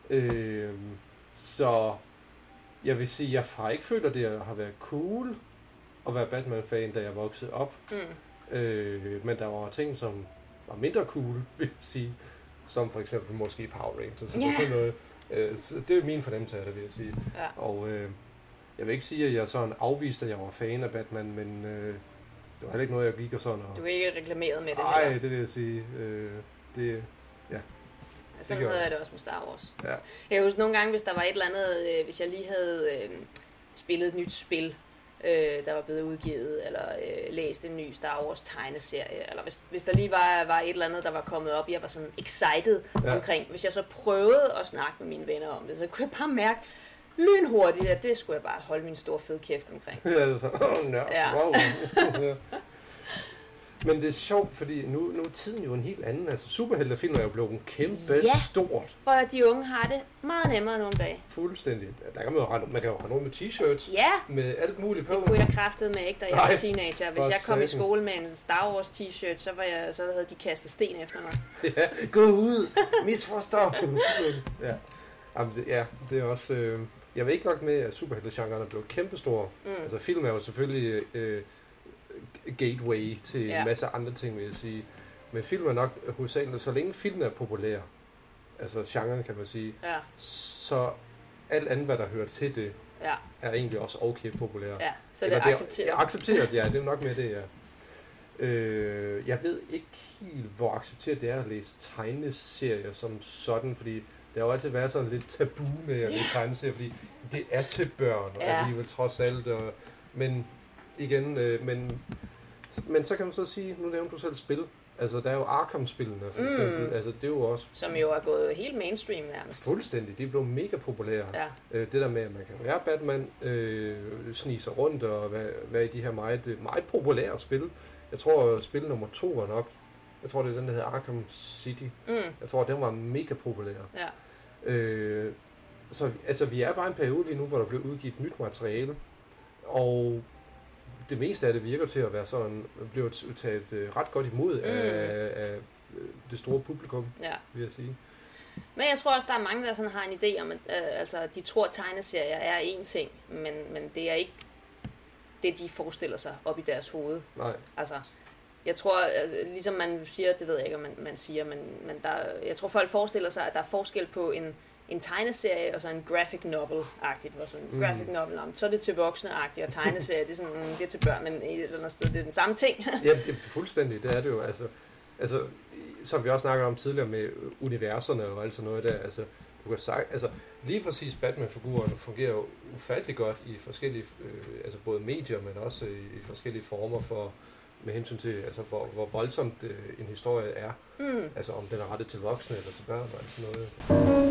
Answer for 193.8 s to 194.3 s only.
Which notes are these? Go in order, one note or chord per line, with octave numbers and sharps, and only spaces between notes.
G#1 D4
C#4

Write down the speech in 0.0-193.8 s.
Øh, så jeg vil sige, jeg har ikke følt, at det har været cool at være Batman-fan, da jeg voksede op. Mm. Øh, men der var ting, som var mindre cool, vil jeg sige. Som for eksempel måske Power Rangers Ja. sådan noget. Øh, så det er min fornemmelse af det, vil jeg sige. Ja. Og øh, jeg vil ikke sige, at jeg sådan afviste, at jeg var fan af Batman, men øh, det var heller ikke noget, jeg gik og sådan og... Du er ikke reklameret med det Nej, det vil jeg sige. Øh, det, Sådan gjorde havde jeg. det også med Star Wars. ja. Jeg kan huske nogle gange, hvis der var et eller andet, øh, hvis jeg lige havde øh, spillet et nyt spil, øh, der var blevet udgivet, eller øh, læst en ny Star Wars tegneserie, eller hvis, hvis der lige var, var et eller andet, der var kommet op, jeg var sådan excited Ja. ja. omkring. Hvis jeg så prøvede at snakke med mine venner om det, så kunne jeg bare mærke lynhurtigt, at det skulle jeg bare holde min store fede kæft omkring. Ja, det er så, oh, no, Ja. wow. ja. Men det er sjovt, fordi nu, nu er tiden jo en helt anden. Altså, superheltefilm er jo blevet en kæmpe Ja. stort. Hvor de unge har det meget nemmere nogle dage. Fuldstændig. Der kan man jo rende, man kan jo rende rundt med t-shirts. Ja, Med alt muligt på. det kunne jeg kraftet med ikke, da jeg Nej, var teenager. Hvis jeg kom i satan. skole med en Star Wars t-shirt, så, var jeg, så havde de kastet sten efter mig. Ja, gå ud! Misforstå! ja. Jamen, det, ja, det er også... Øh, jeg ved ikke nok med, at superheltegenren er blevet kæmpestor. Mm. Altså, film er jo selvfølgelig øh, gateway til Ja. en masse andre ting, vil jeg sige. Men film er nok hovedsageligt, så længe film er populær, altså genren kan man sige, Ja, så alt andet, hvad der hører til det, ja, er egentlig også okay populær. ja. Så det Eller er accepteret. Ja, accepteret, ja. Det er nok med det, ja. Øh, jeg ved ikke helt, hvor accepteret det er at læse tegneserier som sådan, fordi der har jo altid været sådan lidt tabu med at læse tegneserier, fordi det er til børn, og Ja. alligevel trods alt. Og, men igen, øh, men, men så kan man så sige, nu nævnte du selv spil, altså der er jo Arkham-spillene for Mm. eksempel, altså det er jo også Som jo er gået helt mainstream nærmest. fuldstændig, de er blevet mega populære. Ja, Øh, det der med, at man kan være Batman, øh, snige sig rundt og være, være i de her meget, meget populære spil. Jeg tror, at spil nummer to var nok, jeg tror, det er den, der hedder Arkham City. mm, Jeg tror, den var mega populær. ja. Øh, så altså, vi er bare en periode lige nu, hvor der bliver udgivet nyt materiale, og det meste af det virker til at være sådan, bliver taget øh, ret godt imod mm. af, af øh, det store publikum, ja. vil jeg sige. Men jeg tror også, der er mange, der sådan har en idé om, at øh, altså, de tror, at tegneserier er én ting, men, men det er ikke det, de forestiller sig op i deres hoved. Nej. Altså, jeg tror, øh, ligesom man siger, det ved jeg ikke, om man, man siger, men, men der, jeg tror, folk forestiller sig, at der er forskel på en, en tegneserie og så en graphic novel-agtigt. Hvor sådan, mm. graphic novel, om, så er det til voksne-agtigt, og tegneserie, det er, sådan, mm, det er til børn, men et eller andet sted, det er den samme ting. Ja, det er fuldstændig, det er det jo. Altså, altså, som vi også snakkede om tidligere med universerne og alt sådan noget der, altså, du kan sagt, altså, lige præcis Batman-figurerne fungerer jo ufattelig godt i forskellige, øh, altså både medier, men også i, i forskellige former for, med hensyn til, altså, hvor, hvor voldsomt øh, en historie er. Mm. Altså, om den er rettet til voksne eller til børn alt sådan noget.